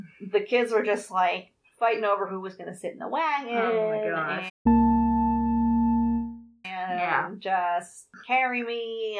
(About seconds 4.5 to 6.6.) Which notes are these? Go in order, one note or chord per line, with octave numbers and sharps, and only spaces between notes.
C2 A#3 A5